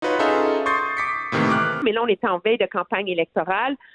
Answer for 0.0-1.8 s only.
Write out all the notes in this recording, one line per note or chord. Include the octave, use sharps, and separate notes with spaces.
D#4 F4 F#4 B4 C#5
C#4 D#4 F4 G#4 A4 E5
C6 C#6 D#6 G6 A6 C7
D6 B6 C#7
A2 C3 D#3 E3 A#3
D6 F6 F#6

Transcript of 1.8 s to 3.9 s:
mais là, on est en veille de campagne électorale.